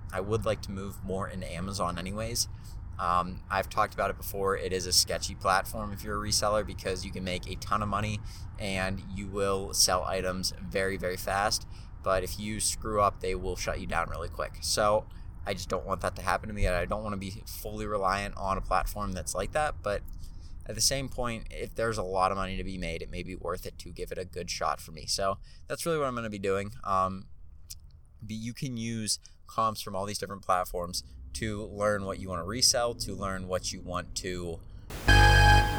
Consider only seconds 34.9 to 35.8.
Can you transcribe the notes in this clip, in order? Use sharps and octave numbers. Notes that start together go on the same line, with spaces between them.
G1 G#5 G6